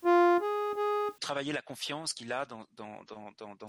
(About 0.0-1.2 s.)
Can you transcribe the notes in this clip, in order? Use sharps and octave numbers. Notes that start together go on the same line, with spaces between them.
F4
G#4
G#4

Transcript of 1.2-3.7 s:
travailler la confiance qu'il a dans, dans,